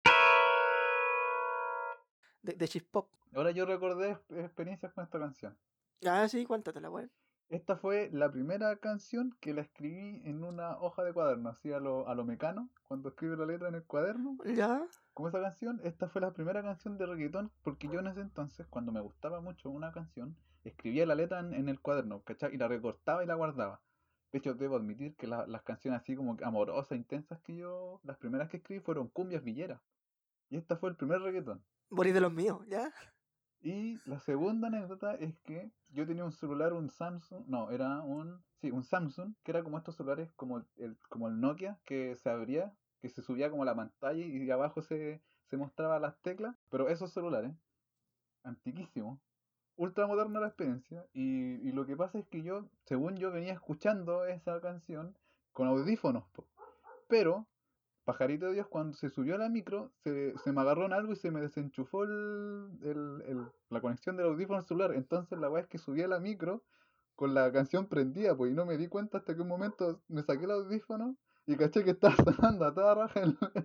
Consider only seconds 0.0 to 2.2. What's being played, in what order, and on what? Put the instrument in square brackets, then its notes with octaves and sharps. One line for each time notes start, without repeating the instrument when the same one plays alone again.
[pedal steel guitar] A#4 B4 C#5 E5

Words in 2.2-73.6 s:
de, de chispop. Ahora yo recordé exp- experiencias con esta canción. Ah, sí, cuéntatela, weón. Esta fue la primera canción que la escribí en una hoja de cuaderno, así a lo, a lo mecano, cuando escribe la letra en el cuaderno. Ya. Como esa canción, esta fue la primera canción de reggaetón, porque yo en ese entonces, cuando me gustaba mucho una canción, escribía la letra en, en el cuaderno, ¿cachai? Y la recortaba y la guardaba. De hecho, debo admitir que la- las canciones así como amorosas, intensas que yo, las primeras que escribí fueron cumbias villeras. Y esta fue el primer reggaetón. Morir de los míos, ¿ya? Y la segunda anécdota es que yo tenía un celular, un Samsung, no, era un, sí, un Samsung, que era como estos celulares como el, como el Nokia, que se abría, que se subía como la pantalla y abajo se, se mostraba las teclas, pero esos celulares, antiquísimos, ultra moderna la experiencia, y, y lo que pasa es que yo, según yo venía escuchando esa canción con audífonos, pero Pajarito de Dios, cuando se subió a la micro, se, se me agarró en algo y se me desenchufó el, el- el- la conexión del audífono al celular. Entonces la weá es que subí a la micro con la canción prendida, pues, y no me di cuenta hasta que un momento me saqué el audífono y caché que estaba sonando a toda raja el-